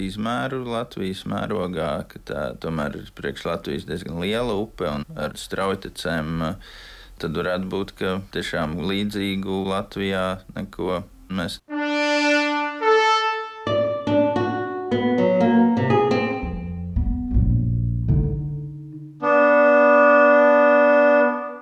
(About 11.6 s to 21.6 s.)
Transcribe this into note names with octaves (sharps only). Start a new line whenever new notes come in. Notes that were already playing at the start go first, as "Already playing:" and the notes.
D4
A4
D5
D4
F#4
B3
F#3
A#3
C3
G#4
C4
F2
B3
A#1 F#2
D3 D#4
B3 D4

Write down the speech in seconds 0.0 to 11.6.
izmēru Latvijas mērogā, ka tā tomēr ir priekš Latvijas diezgan liela upe un ar straujtecēm, tad varētu būt, ka tiešām līdzīgu Latvijā neko mēs